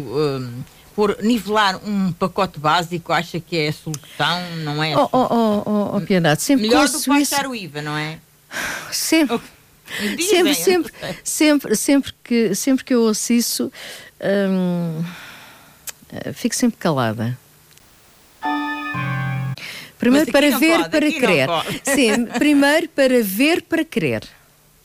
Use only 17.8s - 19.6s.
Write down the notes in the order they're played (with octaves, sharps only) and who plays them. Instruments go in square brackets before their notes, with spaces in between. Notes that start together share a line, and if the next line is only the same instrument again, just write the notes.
[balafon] D4 F#5 A5 [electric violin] D5 A6 [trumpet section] D#6
[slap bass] C3 F3 F#3 [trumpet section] C#4 D4 G5 [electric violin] C#5 [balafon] C6